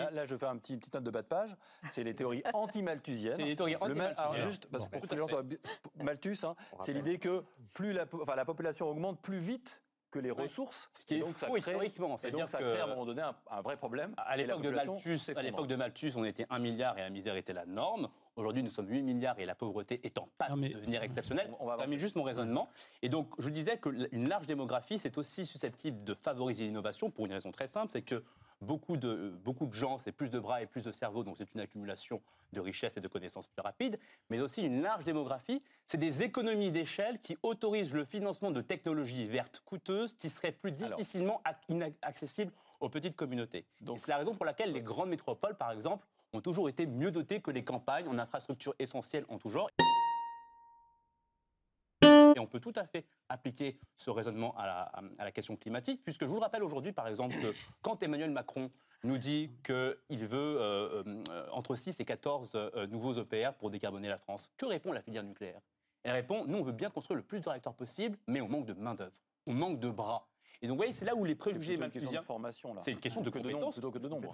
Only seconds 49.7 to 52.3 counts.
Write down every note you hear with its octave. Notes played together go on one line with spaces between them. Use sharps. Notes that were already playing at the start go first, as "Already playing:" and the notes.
A#5
D4